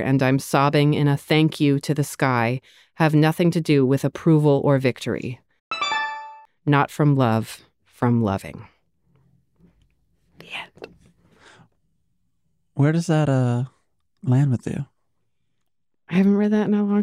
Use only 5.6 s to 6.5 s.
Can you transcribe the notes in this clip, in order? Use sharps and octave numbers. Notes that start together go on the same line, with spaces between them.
E6
D6
A5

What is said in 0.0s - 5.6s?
and I'm sobbing in a thank you to the sky have nothing to do with approval or victory.